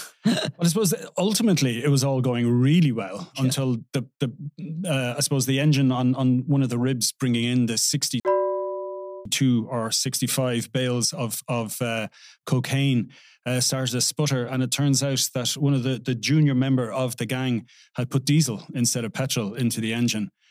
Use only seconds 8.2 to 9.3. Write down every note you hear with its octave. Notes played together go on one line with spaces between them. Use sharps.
F#4 D5 B5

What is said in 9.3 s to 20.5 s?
two or sixty five bales of of uh, cocaine uh, started to sputter, and it turns out that one of the the junior member of the gang had put diesel instead of petrol into the engine,